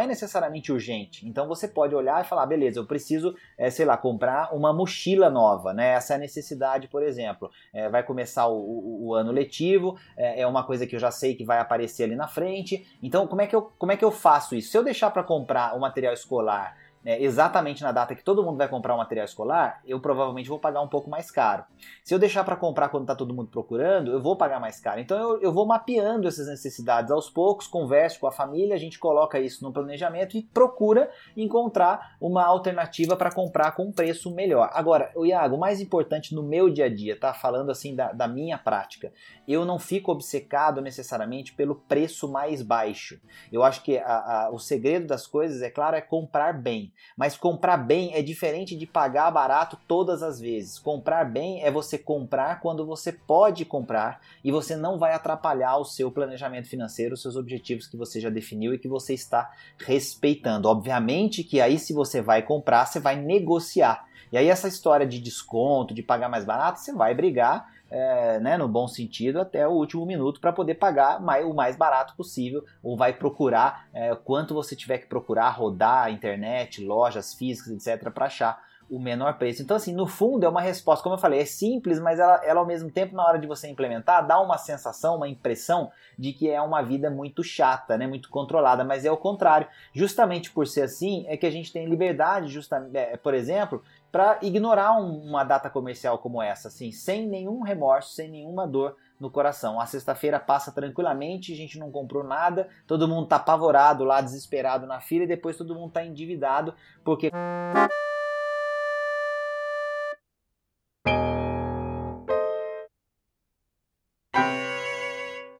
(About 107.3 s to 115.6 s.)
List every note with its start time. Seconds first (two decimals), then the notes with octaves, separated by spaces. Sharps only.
107.31 F3
107.74 G#3 C#4 F4 G4
107.89 D5
111.05 E1 D#5 G#5 D7 G7
112.28 A4 C5 D#5
114.34 C3 B4 C#5 G5 B5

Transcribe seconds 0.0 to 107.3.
é necessariamente urgente. Então você pode olhar e falar, beleza, eu preciso, é, sei lá, comprar uma mochila nova, né? Essa é a necessidade, por exemplo. É, vai começar o, o, o ano letivo, é, é, uma coisa que eu já sei que vai aparecer ali na frente. Então como é que eu, como é que eu faço isso? Se eu deixar para comprar o material escolar é, exatamente na data que todo mundo vai comprar um material escolar, eu provavelmente vou pagar um pouco mais caro. Se eu deixar para comprar quando está todo mundo procurando, eu vou pagar mais caro. Então eu, eu vou mapeando essas necessidades aos poucos, converso com a família, a gente coloca isso no planejamento e procura encontrar uma alternativa para comprar com um preço melhor. Agora, o Iago, o mais importante no meu dia a dia, tá? Falando assim da, da minha prática, eu não fico obcecado necessariamente pelo preço mais baixo. Eu acho que a, a, o segredo das coisas, é claro, é comprar bem. Mas comprar bem é diferente de pagar barato todas as vezes. Comprar bem é você comprar quando você pode comprar e você não vai atrapalhar o seu planejamento financeiro, os seus objetivos que você já definiu e que você está respeitando. Obviamente que aí se você vai comprar, você vai negociar. E aí essa história de desconto, de pagar mais barato, você vai brigar é, né, no bom sentido, até o último minuto para poder pagar mais, o mais barato possível, ou vai procurar é, quanto você tiver que procurar, rodar internet, lojas físicas, etc., para achar o menor preço. Então, assim, no fundo é uma resposta, como eu falei, é simples, mas ela, ela ao mesmo tempo, na hora de você implementar, dá uma sensação, uma impressão de que é uma vida muito chata, né, muito controlada, mas é o contrário. Justamente por ser assim, é que a gente tem liberdade, é, por exemplo, para ignorar um, uma data comercial como essa, assim, sem nenhum remorso, sem nenhuma dor no coração. A sexta-feira passa tranquilamente, a gente não comprou nada, todo mundo tá apavorado lá, desesperado na fila, e depois todo mundo tá endividado porque